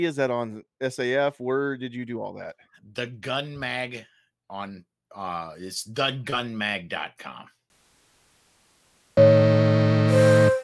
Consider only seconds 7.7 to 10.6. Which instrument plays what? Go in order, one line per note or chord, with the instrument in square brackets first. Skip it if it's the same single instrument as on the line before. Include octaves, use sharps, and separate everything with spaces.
[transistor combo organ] A2 D#3 [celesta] C#5
[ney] C5